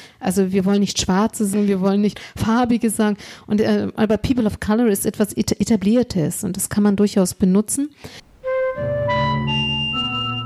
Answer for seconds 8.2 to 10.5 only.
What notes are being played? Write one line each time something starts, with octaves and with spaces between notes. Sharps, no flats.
C5
E2 A2 C3 D5
D2 C#3 B5
A5 F7
A#2 B3 E6